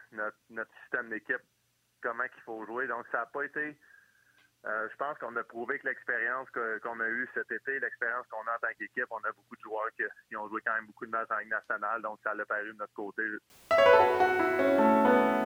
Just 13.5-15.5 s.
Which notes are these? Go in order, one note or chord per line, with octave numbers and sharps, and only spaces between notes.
E5
C#5
B4
A4
F#4
F#4
E4
C#4
A3
B3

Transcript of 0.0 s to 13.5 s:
notre, notre système d'équipe, comment qu'il faut jouer. Donc, ça n'a pas été euh, je pense qu'on a prouvé que l'expérience qu'on a eue cet été, l'expérience qu'on a en tant qu'équipe, on a beaucoup de joueurs qui, ont joué quand même beaucoup de matchs en Ligue nationale, donc ça l'a paru de notre côté,